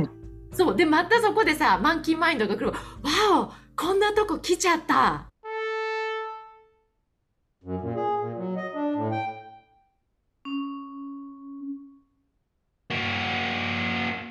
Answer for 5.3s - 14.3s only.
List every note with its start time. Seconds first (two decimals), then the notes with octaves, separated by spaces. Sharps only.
5.46 A4
7.64 F#2
7.81 A#2
7.95 G#4
8.20 A#2
8.37 F#3
8.56 D#5
8.75 D4
8.95 A2
9.11 G5
10.45 C#4
12.90 A#3 F#4